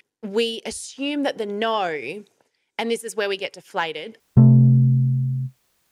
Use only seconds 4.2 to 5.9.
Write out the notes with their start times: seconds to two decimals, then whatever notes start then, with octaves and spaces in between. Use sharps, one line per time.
4.37 C3 A3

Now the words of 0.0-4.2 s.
we assume that the no, and this is where we get deflated.